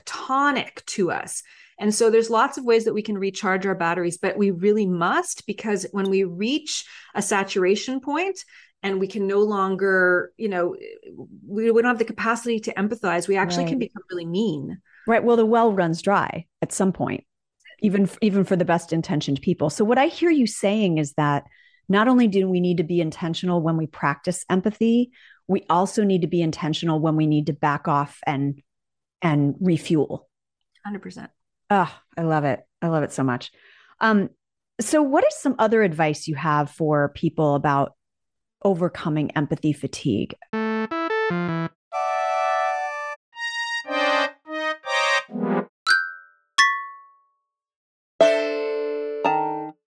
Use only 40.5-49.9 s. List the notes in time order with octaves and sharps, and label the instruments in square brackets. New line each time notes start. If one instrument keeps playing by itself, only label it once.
[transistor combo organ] A3
E4
A4
F3
E3
[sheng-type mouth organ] D5 A5 D6 [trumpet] E5 [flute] F#5
[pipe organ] A#5
C#4 D4 C5 D5 D#5 G5
D#4 D#5
C5 C#5 D#5 G5 A#5 D6
F3 G3 G#3 A#3 B3
[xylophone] E6 F#6 G6
C#6 A6 B6
[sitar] D4 A4 C5 [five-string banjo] E5
[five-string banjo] D#3 A5 A#5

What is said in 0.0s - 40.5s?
tonic to us. And so there's lots of ways that we can recharge our batteries, but we really must because when we reach a saturation point, and we can no longer you know we, we don't have the capacity to empathize we actually right. can become really mean right well the well runs dry at some point even even for the best intentioned people so what i hear you saying is that not only do we need to be intentional when we practice empathy we also need to be intentional when we need to back off and and refuel. 100% oh i love it. I love it so much. Um so what is some other advice you have for people about overcoming empathy fatigue?